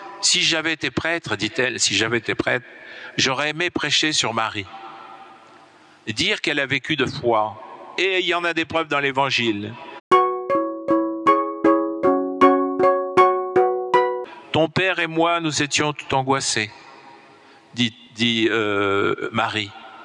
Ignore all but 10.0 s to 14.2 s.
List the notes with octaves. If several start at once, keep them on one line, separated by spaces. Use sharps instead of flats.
F#4 B4 C#6
C#5
E4
E4 C#5
E4 G#4 C#5 C#6
E4 G#4 C#5
C#4 F#4 C#5
C#4 F#4 C#5 C#6
F#4 C#5
F#4 C#5 C#6
F#4 B4
F#4 B4 B5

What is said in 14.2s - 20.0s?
Ton père et moi, nous étions tout angoissés, dit, euh, Marie